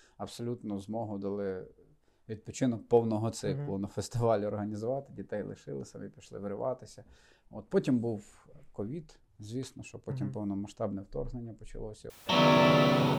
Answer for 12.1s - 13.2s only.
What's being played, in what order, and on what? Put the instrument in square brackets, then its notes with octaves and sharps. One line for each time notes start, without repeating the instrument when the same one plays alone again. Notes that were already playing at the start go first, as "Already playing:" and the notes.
[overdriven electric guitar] C#2 F#3 [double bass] D#3 B3 [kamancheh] D5 E5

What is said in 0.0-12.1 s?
абсолютно змогу дали відпочинок повного циклу Мгм. на фестивалі організувати. Дітей лишили, самі пішли вириватися. От потім був ковід, звісно, що потім повномасштабне вторгнення почалося.